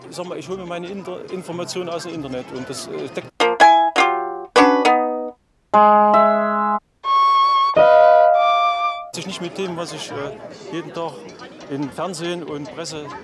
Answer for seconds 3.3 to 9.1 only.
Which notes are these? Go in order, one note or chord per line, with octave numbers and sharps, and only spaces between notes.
F3 A#3
E4 G#5
F#3 F4 G4
C#4 D4 F#4 B4
B3 D#4
G#3
E5
C#6
B4 D#5 F5
D6